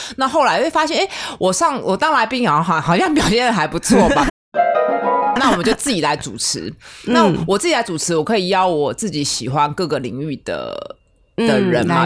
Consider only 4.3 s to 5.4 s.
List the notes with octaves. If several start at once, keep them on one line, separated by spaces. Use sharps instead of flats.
C5 D5 E5 F5
A#4 B4 D#5 G5
C#4 A#4 D5 F5
C#4 A#4 B4 C#5
C#4 G#5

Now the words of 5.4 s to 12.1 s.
那我们就自己来主持。那我自己来主持，我可以邀我自己喜欢各个领域的的人嘛。